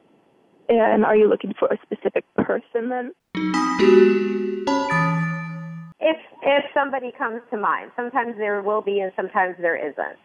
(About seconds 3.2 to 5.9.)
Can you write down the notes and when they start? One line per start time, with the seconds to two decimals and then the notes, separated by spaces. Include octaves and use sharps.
3.35 F#3 D#4
3.54 C4 G#5 B5 D#6 B6
3.79 G#3 B3 F#4 G4
4.67 C#4 C#5 A5 B5
4.89 E3 D#6 A6 D7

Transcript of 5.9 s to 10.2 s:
if if somebody comes to mind, sometimes there will be and sometimes there isn't.